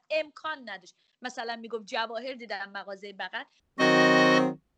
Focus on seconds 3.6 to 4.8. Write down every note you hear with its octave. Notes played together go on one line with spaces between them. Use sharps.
D#3 F#3 C4 F#4 D#5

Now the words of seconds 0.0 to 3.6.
امکان نداشت. مثلا میگم جواهر دیدم مغازه بغل.